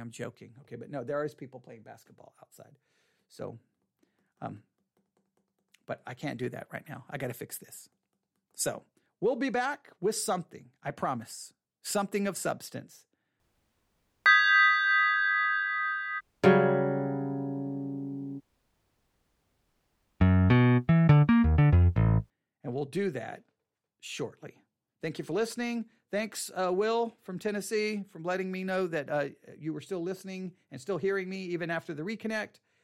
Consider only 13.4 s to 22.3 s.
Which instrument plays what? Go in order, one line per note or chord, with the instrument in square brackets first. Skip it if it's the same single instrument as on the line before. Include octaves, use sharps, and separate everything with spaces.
[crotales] D#6 G6 G#6 B6
[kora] C#3 F#3 G3
[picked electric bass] F#2
B2
E3
D3
A#3
D#2
D3
F2
A1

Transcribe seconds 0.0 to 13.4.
I'm joking. Okay, but no, there is people playing basketball outside. So, um, but I can't do that right now. I got to fix this. So we'll be back with something. I promise, something of substance,